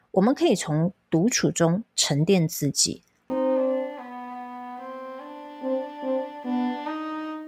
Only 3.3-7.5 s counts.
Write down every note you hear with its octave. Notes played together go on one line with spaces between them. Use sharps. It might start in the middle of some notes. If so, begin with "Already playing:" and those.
Already playing: C4 D#4
D4
B3
C4
D4
C4
C4
B3 D4
D#4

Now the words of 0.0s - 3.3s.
我们可以从独处中沉淀自己。